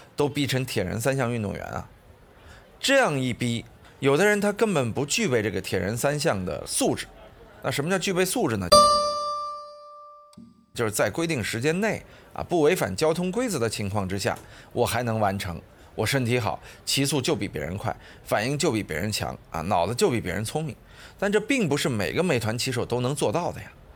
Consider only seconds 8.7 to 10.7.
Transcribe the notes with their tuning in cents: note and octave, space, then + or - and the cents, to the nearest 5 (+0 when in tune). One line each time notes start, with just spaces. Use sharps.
D5 +10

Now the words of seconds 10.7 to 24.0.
就是在规定时间内啊，不违反交通规则的情况之下，我还能完成。我身体好，骑速就比别人快，反应就比别人强啊，脑子就比别人聪明。但这并不是每个美团骑手都能做到的呀。